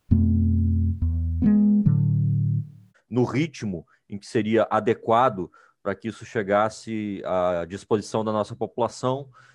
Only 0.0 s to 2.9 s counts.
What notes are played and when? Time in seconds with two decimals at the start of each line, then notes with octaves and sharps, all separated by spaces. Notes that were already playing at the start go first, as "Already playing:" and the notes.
0.11 F2 B2 A3 B3
1.02 E2
1.42 G#3 A3 B3
1.86 A2 D3 F#3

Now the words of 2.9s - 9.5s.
no ritmo em que seria adequado para que isso chegasse à disposição da nossa população.